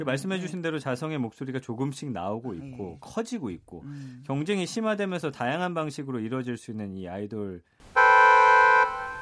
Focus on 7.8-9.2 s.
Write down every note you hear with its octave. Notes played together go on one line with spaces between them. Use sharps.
A4 B4 C5 G5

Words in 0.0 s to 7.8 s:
그 말씀해주신 대로 자성의 목소리가 조금씩 나오고 있고 네. 커지고 있고 음. 경쟁이 심화되면서 다양한 방식으로 이루어질 수 있는 이 아이돌